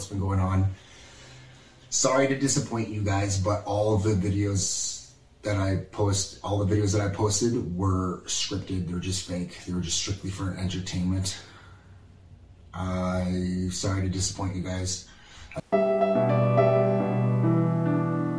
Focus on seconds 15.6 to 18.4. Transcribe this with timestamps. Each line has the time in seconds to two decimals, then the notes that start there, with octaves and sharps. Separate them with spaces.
15.72 G3 E5
16.01 E5
16.15 B2
16.29 D5
16.57 G3 E5
17.00 B2
17.43 E3
17.85 D4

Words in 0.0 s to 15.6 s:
been going on. Sorry to disappoint you guys, but all of the videos that I post, all the videos that I posted were scripted. They're just fake. They were just strictly for entertainment. I'm sorry to disappoint you guys. I